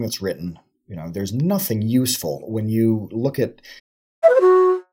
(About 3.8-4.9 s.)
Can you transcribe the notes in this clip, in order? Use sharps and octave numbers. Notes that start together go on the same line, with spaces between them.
E5
B4
C5
F#4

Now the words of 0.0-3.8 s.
that's written you know there's nothing useful when you look at